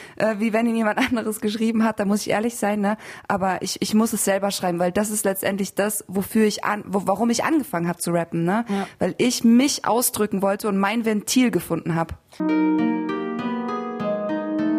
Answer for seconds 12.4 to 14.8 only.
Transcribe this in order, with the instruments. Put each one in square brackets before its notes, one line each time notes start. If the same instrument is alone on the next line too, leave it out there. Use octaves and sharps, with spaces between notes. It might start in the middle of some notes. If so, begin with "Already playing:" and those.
Already playing: [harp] F#3 D#4 E4
A#4
A#3
G4
B3
G#4
G#3
D#4
A3